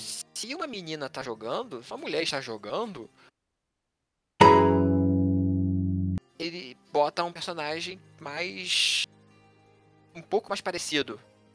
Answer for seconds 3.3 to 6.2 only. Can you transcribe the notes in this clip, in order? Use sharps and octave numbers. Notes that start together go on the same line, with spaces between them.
F#2 E3 G#4 A#5 B5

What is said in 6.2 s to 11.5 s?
ele bota um personagem mais. um pouco mais parecido